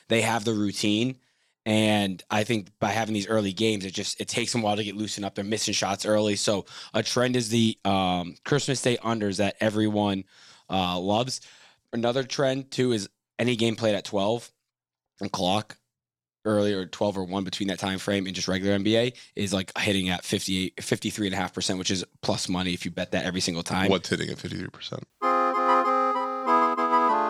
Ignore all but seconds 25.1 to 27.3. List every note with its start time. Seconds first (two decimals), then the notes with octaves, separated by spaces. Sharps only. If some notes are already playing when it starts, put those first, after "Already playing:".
25.22 C4 F4 G#4 C6
25.53 C4 F4 G#4 C6
25.68 B5
25.84 C4 G#4 C6
26.15 C4 B5
26.19 G#4
26.46 B3 E4 G#4 C6
26.61 C6
26.77 B3 E4 G#4 C6
26.92 B5
27.08 A3 D4 F4 G#4 B5